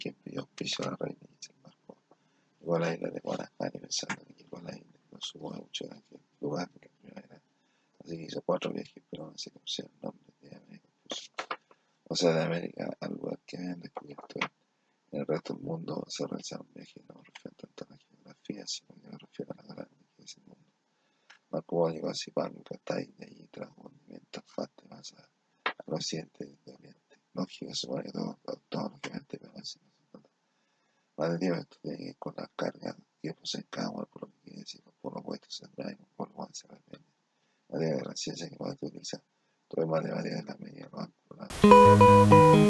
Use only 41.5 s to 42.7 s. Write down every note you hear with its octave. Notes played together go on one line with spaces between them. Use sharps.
G#3
B4
G#2
B4
G#2
D#3 B4
G#3